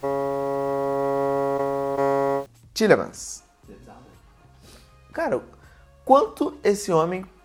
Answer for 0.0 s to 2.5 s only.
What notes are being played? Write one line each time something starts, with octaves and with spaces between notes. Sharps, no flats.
C#3
C#3
C#3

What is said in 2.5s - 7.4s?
Tillemans. Cara, quanto esse homem